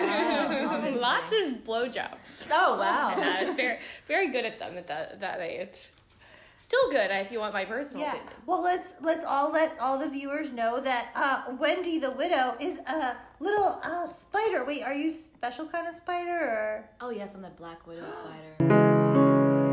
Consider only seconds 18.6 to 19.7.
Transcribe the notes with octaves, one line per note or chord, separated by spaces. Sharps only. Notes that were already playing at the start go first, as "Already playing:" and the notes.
Already playing: C#3 E3
G#3
C#4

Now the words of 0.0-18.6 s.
obviously. Lots of blowjobs. Oh, wow. And I was very, very good at them at that, that age. Still good, if you want my personal Yeah. opinion. Well, let's let's all let all the viewers know that uh, Wendy the widow is a little uh, spider. Wait, are you special kind of spider or? Oh, yes, I'm the Black Widow spider.